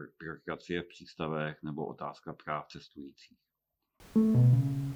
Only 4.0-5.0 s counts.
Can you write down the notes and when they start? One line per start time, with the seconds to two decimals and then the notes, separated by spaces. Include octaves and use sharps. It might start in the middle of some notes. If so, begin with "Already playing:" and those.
4.16 A3
4.35 B2
4.53 C#3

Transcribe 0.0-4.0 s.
byrokracie v přístavech nebo otázka práv cestujících.